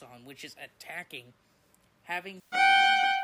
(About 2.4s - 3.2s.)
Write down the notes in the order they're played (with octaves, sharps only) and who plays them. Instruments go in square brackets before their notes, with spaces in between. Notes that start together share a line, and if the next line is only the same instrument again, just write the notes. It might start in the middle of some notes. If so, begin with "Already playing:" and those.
[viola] F#5 G5